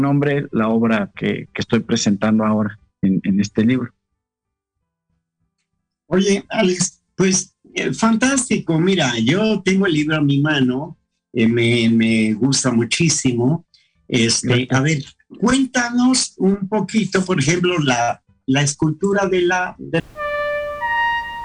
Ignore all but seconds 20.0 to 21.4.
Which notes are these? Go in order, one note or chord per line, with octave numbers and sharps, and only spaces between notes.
D5
A#5